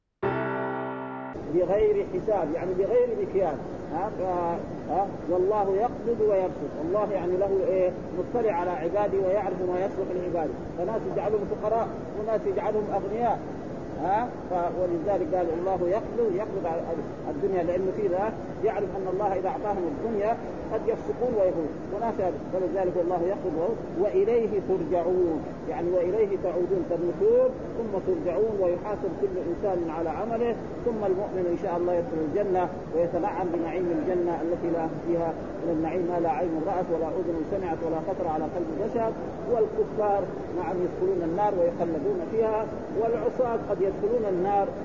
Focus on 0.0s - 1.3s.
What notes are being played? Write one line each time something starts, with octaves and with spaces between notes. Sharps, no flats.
C2 C3 G3 E4 A4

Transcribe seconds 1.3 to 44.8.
بغير حساب يعني بغير مكيال. ها؟ ها؟ والله يقبض ويبسط. الله يعني له إيه؟ مطلع على عباده ويعرف ما يصلح لعباده. فناس يجعلهم فقراء وناس يجعلهم أغنياء. ها؟ ولذلك قال الله يقبض يقبض الدنيا لأنه في ذا يعرف أن الله إذا أعطاهم الدنيا قد يفسقون ويهون. وناس فلذلك الله يقبض وإليه ترجعون. يعني وإليه تعودون. تموتون ثم ترجعون ويحاسب كل إنسان على عمله ثم المؤمن إن شاء الله يدخل الجنة ويتنعم بنعيم الجنة التي لا فيها من النعيم ما لا عين رأت ولا أذن سمعت ولا خطر على قلب بشر. والكفار نعم يدخلون النار ويخلدون فيها. والعصاة قد يدخلون النار